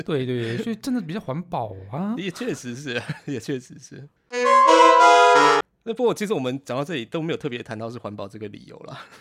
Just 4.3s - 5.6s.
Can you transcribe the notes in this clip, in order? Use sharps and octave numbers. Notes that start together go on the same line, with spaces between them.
B3
C#5 C6
E4 B4 C5
G#4 B4 F5
D3 G#4 A#4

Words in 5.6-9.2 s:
那不过，其实我们讲到这里都没有特别谈到是环保这个理由啦。